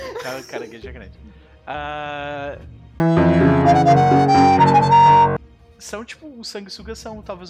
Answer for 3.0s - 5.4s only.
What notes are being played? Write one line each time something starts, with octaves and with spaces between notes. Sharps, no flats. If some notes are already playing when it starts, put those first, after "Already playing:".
Already playing: E3 E5
F2
C#3
E3 F5
F#5
F#1 F5
F#5
C#3
G5
F#2
F#1 A#5
A5
G#5
F#1 A5
A#5
F#1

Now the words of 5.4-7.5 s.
são tipo. Os sanguessugas são talvez